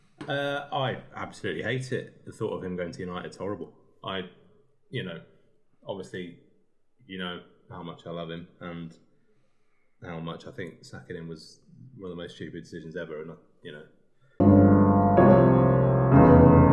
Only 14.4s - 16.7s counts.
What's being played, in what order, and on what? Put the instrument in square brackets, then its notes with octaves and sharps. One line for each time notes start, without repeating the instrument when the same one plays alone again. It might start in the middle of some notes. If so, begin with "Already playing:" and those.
Already playing: [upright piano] G1 G2 F3 G#3 C#4 F5
C2 C3 F3 C#5
F1 E2 C#3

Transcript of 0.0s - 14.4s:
Uh, I absolutely hate it. The thought of him going to United's horrible. I, you know, obviously, you know how much I love him and how much I think sacking him was one of the most stupid decisions ever. And you know,